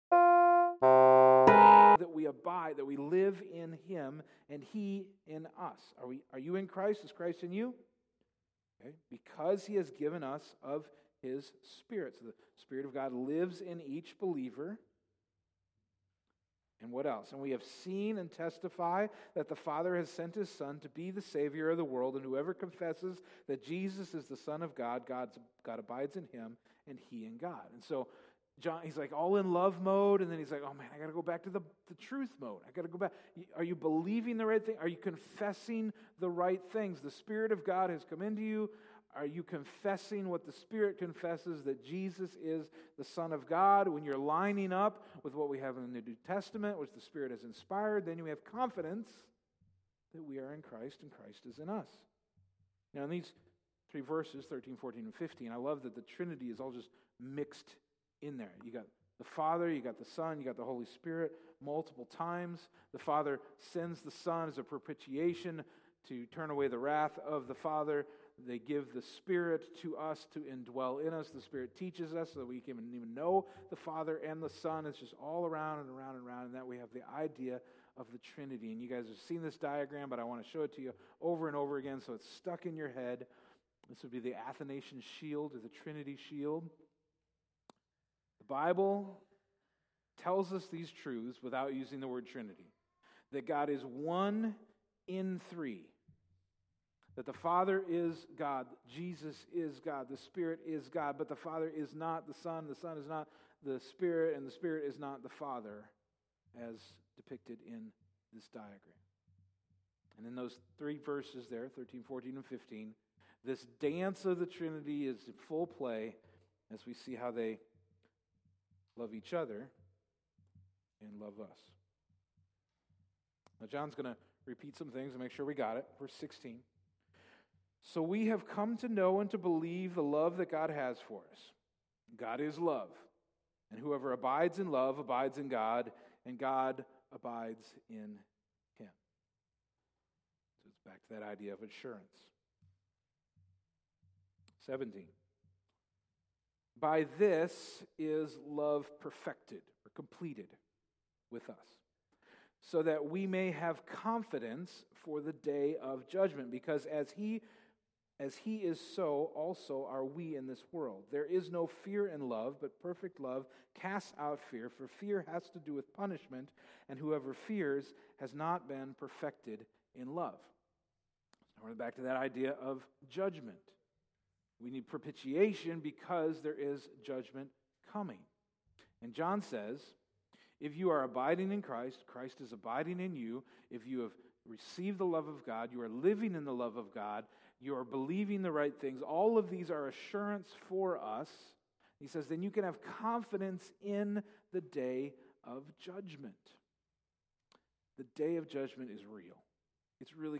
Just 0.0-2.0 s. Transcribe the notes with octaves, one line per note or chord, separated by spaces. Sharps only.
F4
C3
G#3 A#4 B4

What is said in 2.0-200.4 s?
that we abide, that we live in him and he in us. Are, we, are you in Christ? Is Christ in you? Okay. Because he has given us of his Spirit. So the Spirit of God lives in each believer. And what else? And we have seen and testify that the Father has sent his Son to be the Savior of the world, and whoever confesses that Jesus is the Son of God, God's, God abides in him, and he in God. And so John, he's like all in love mode, and then he's like, oh man, I got to go back to the, the truth mode. I got to go back. Are you believing the right thing? Are you confessing the right things? The Spirit of God has come into you. Are you confessing what the Spirit confesses that Jesus is the Son of God? When you're lining up with what we have in the New Testament, which the Spirit has inspired, then you have confidence that we are in Christ and Christ is in us. Now, in these three verses, 13, 14, and 15, I love that the Trinity is all just mixed in there. You got the Father, you got the Son, you got the Holy Spirit multiple times. The Father sends the Son as a propitiation to turn away the wrath of the Father. They give the Spirit to us to indwell in us. The Spirit teaches us so that we can even know the Father and the Son. It's just all around and around and around. And that we have the idea of the Trinity. And you guys have seen this diagram, but I want to show it to you over and over again so it's stuck in your head. This would be the Athanasian shield or the Trinity shield. The Bible tells us these truths without using the word Trinity that God is one in three. That the Father is God, Jesus is God, the Spirit is God, but the Father is not the Son, the Son is not the Spirit, and the Spirit is not the Father, as depicted in this diagram. And in those three verses there, 13, 14, and 15, this dance of the Trinity is in full play as we see how they love each other and love us. Now, John's going to repeat some things and make sure we got it. Verse 16. So we have come to know and to believe the love that God has for us. God is love. And whoever abides in love abides in God, and God abides in him. So it's back to that idea of assurance. 17. By this is love perfected or completed with us, so that we may have confidence for the day of judgment, because as he as he is so also are we in this world. There is no fear in love, but perfect love casts out fear, for fear has to do with punishment, and whoever fears has not been perfected in love. Now we're back to that idea of judgment. We need propitiation because there is judgment coming. And John says, if you are abiding in Christ, Christ is abiding in you. If you have received the love of God, you are living in the love of God, you are believing the right things. All of these are assurance for us. He says, then you can have confidence in the day of judgment. The day of judgment is real, it's really